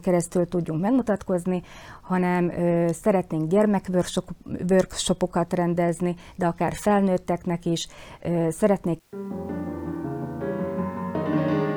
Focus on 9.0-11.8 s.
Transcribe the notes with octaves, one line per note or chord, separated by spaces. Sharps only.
G3
F2 C#4
F2 D4
E2
E2
C#3
E2
G3 C#4
F#2
F#2
F#2
D#3 D#4
D4
D#3 C#4
G#3 D4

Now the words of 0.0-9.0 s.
keresztül tudjunk megmutatkozni, hanem ö, szeretnénk gyermekworkshopokat rendezni, de akár felnőtteknek is, ö, szeretnék